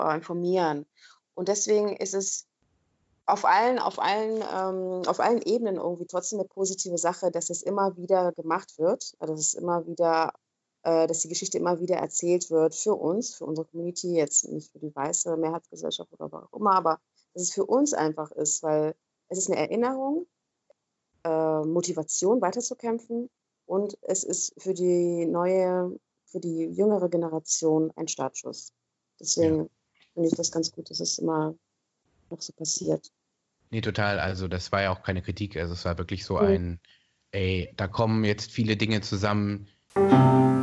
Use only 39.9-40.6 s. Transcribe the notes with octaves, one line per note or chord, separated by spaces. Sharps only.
G3
C3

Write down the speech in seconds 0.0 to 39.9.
äh, informieren. Und deswegen ist es auf allen, auf allen, ähm, auf allen Ebenen irgendwie trotzdem eine positive Sache, dass es immer wieder gemacht wird, also dass es immer wieder, äh, dass die Geschichte immer wieder erzählt wird für uns, für unsere Community, jetzt nicht für die weiße Mehrheitsgesellschaft oder was auch immer, aber dass es für uns einfach ist, weil es ist eine Erinnerung, äh, Motivation weiterzukämpfen und es ist für die neue, für die jüngere Generation ein Startschuss. Deswegen ja. finde ich das ganz gut, dass es immer noch so passiert. Nee, total. Also das war ja auch keine Kritik. Also es war wirklich so mhm. ein, ey, da kommen jetzt viele Dinge zusammen,